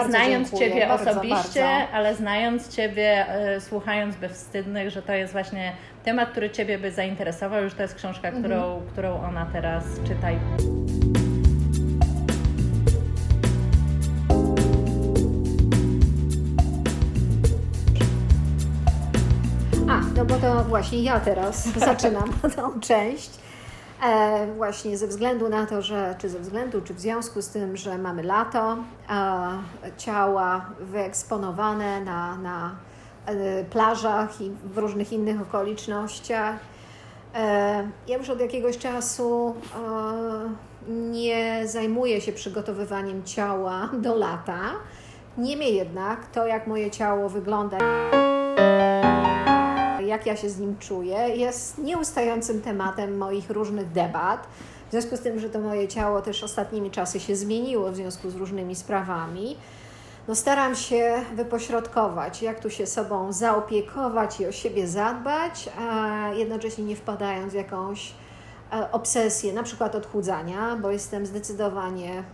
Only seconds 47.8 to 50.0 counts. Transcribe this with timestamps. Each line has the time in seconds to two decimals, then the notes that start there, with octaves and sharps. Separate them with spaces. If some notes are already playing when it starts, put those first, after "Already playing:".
Already playing: D#2 A#3 A#4
48.12 C#4 C#5
48.57 G3 D#5
48.79 G5
49.03 E2 G#5
49.24 A#5
49.47 C#4 G#5
49.77 G5